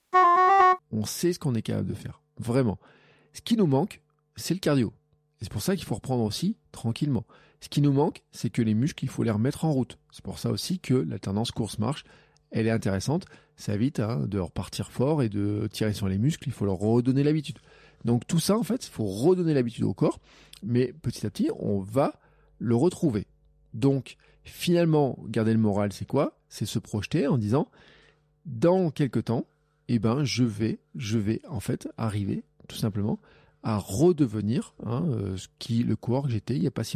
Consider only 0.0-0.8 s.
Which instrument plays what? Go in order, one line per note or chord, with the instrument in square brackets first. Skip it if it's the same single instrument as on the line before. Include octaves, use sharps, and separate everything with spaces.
[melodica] F#4
F4
F#4
G4
F#4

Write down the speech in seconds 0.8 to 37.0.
On sait ce qu'on est capable de faire. Vraiment. Ce qui nous manque, c'est le cardio. C'est pour ça qu'il faut reprendre aussi tranquillement. Ce qui nous manque, c'est que les muscles, il faut les remettre en route. C'est pour ça aussi que la tendance course-marche, elle est intéressante. Ça évite hein, de repartir fort et de tirer sur les muscles. Il faut leur redonner l'habitude. Donc tout ça, en fait, il faut redonner l'habitude au corps, mais petit à petit, on va le retrouver. Donc finalement, garder le moral, c'est quoi? C'est se projeter en disant, dans quelques temps, eh ben, je vais, je vais en fait arriver, tout simplement, à redevenir hein, euh, ce qui le coureur que j'étais il n'y a pas si